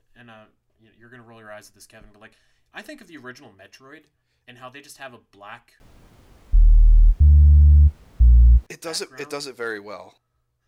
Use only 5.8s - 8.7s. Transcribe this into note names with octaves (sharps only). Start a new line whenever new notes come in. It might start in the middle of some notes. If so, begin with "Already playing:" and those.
D#1
D2
A#1